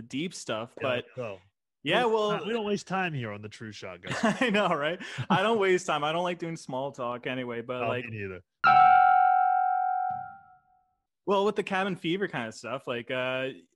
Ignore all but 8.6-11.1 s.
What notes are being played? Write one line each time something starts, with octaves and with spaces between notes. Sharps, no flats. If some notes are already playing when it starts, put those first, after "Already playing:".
F#5 G5 E6 F6